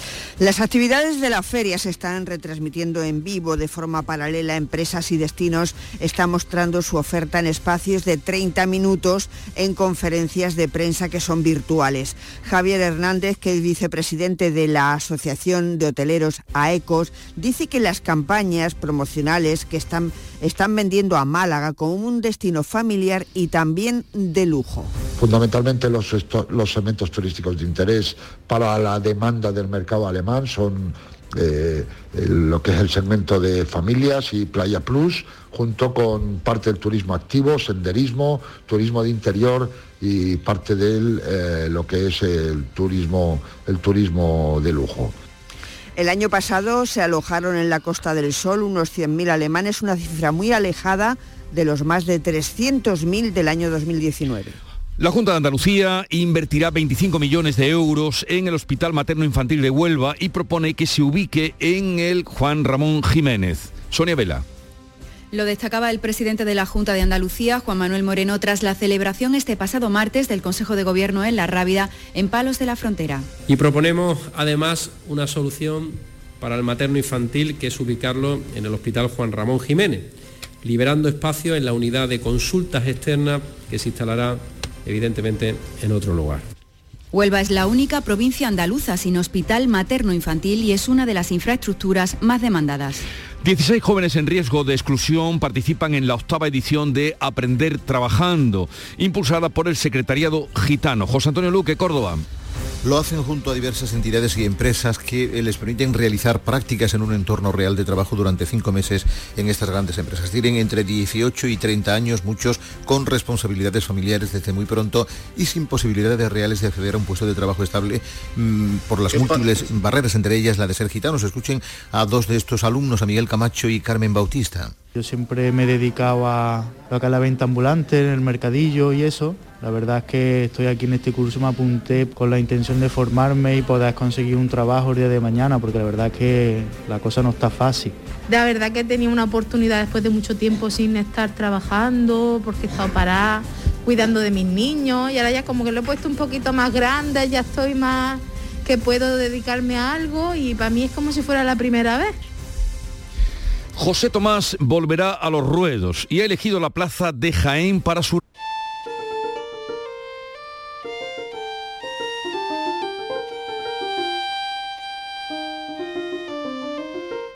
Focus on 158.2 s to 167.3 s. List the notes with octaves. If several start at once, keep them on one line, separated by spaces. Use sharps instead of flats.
A5
A#4 A5
A4
A4
A#4
A#4 D5
A4
A#4
C5
D5
A#4 F5
C5
A#4
A4 G5
C5 A#5
A#4
F4
G4 A5
D#4
F4
G4 G5
A4
C5
A#4
A#4 G5
A4
A4
A#4
G4
F4
G5
D#4
D#4
F4 D#5
F4
F4
D4 D5
C4
D4
D#4 C5
F4
A#4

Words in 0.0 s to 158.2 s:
Las actividades de la feria se están retransmitiendo en vivo de forma paralela. Empresas y destinos están mostrando su oferta en espacios de 30 minutos en conferencias de prensa que son virtuales. Javier Hernández, que es vicepresidente de la Asociación de Hoteleros AECOS, dice que las campañas promocionales que están, están vendiendo a Málaga como un destino familiar y también de lujo. Fundamentalmente los, segmentos turísticos de interés para la demanda del mercado alemán son eh, lo que es el segmento de familias y Playa Plus, junto con parte del turismo activo, senderismo, turismo de interior y parte de eh, lo que es el turismo, el turismo de lujo. El año pasado se alojaron en la Costa del Sol unos 100.000 alemanes, una cifra muy alejada de los más de 300.000 del año 2019. La Junta de Andalucía invertirá 25 millones de euros en el Hospital Materno Infantil de Huelva y propone que se ubique en el Juan Ramón Jiménez. Sonia Vela. Lo destacaba el presidente de la Junta de Andalucía, Juan Manuel Moreno, tras la celebración este pasado martes del Consejo de Gobierno en La Rábida, en Palos de la Frontera. Y proponemos además una solución para el materno infantil, que es ubicarlo en el Hospital Juan Ramón Jiménez, liberando espacio en la unidad de consultas externas que se instalará evidentemente en otro lugar. Huelva es la única provincia andaluza sin hospital materno-infantil y es una de las infraestructuras más demandadas. 16 jóvenes en riesgo de exclusión participan en la octava edición de Aprender Trabajando, impulsada por el Secretariado Gitano. José Antonio Luque, Córdoba. Lo hacen junto a diversas entidades y empresas que les permiten realizar prácticas en un entorno real de trabajo durante cinco meses en estas grandes empresas. Tienen entre 18 y 30 años, muchos con responsabilidades familiares desde muy pronto y sin posibilidades reales de acceder a un puesto de trabajo estable mm, por las múltiples barreras, entre ellas la de ser gitanos. Escuchen a dos de estos alumnos, a Miguel Camacho y Carmen Bautista. Yo siempre me he dedicado a lo la venta ambulante, en el mercadillo y eso. La verdad es que estoy aquí en este curso, me apunté con la intención de formarme y poder conseguir un trabajo el día de mañana, porque la verdad es que la cosa no está fácil. La verdad que he tenido una oportunidad después de mucho tiempo sin estar trabajando, porque he estado parada cuidando de mis niños y ahora ya como que lo he puesto un poquito más grande, ya estoy más que puedo dedicarme a algo y para mí es como si fuera la primera vez. José Tomás volverá a los ruedos y ha elegido la plaza de Jaén para su